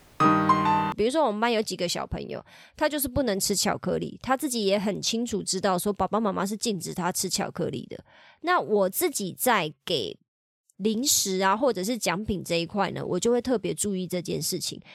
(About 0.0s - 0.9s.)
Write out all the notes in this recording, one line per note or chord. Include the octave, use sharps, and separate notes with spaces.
G2 D#3 D#6
C6
A5